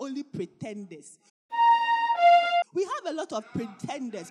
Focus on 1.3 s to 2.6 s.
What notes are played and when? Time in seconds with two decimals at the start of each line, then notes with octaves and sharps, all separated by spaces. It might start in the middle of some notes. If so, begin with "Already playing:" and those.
1.55 A#5
2.17 F5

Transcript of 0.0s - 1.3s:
only pretenders.